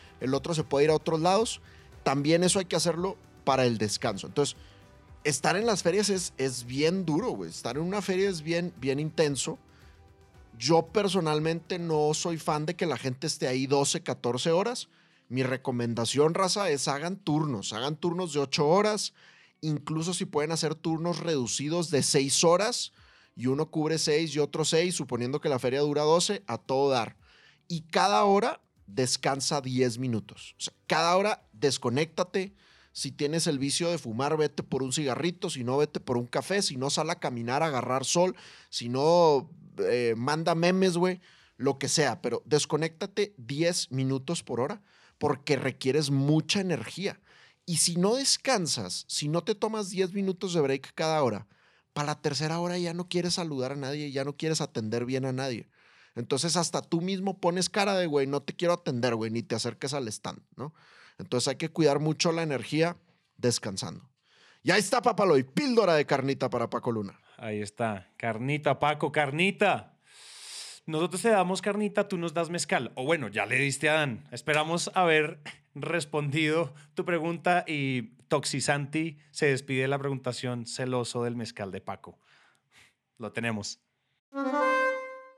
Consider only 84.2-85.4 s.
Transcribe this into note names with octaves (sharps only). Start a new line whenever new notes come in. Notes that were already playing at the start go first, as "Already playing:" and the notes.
C#4
C4
D4
C5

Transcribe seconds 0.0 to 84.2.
el otro se puede ir a otros lados. También eso hay que hacerlo para el descanso. Entonces, estar en las ferias es, es bien duro, güey. Estar en una feria es bien, bien intenso. Yo personalmente no soy fan de que la gente esté ahí 12, 14 horas. Mi recomendación, raza, es hagan turnos, hagan turnos de 8 horas, incluso si pueden hacer turnos reducidos de 6 horas y uno cubre 6 y otro 6, suponiendo que la feria dura 12, a todo dar. Y cada hora descansa 10 minutos. O sea, cada hora desconéctate. Si tienes el vicio de fumar, vete por un cigarrito. Si no, vete por un café. Si no, sal a caminar, a agarrar sol. Si no, eh, manda memes, güey. Lo que sea. Pero desconéctate 10 minutos por hora porque requieres mucha energía. Y si no descansas, si no te tomas 10 minutos de break cada hora, para la tercera hora ya no quieres saludar a nadie, ya no quieres atender bien a nadie. Entonces hasta tú mismo pones cara de, güey, no te quiero atender, güey, ni te acerques al stand, ¿no? Entonces hay que cuidar mucho la energía descansando. Y ahí está Papaloy, píldora de carnita para Paco Luna. Ahí está, carnita, Paco, carnita. Nosotros te damos carnita, tú nos das mezcal. O bueno, ya le diste a Dan. Esperamos haber respondido tu pregunta y Toxisanti se despide de la preguntación celoso del mezcal de Paco. Lo tenemos.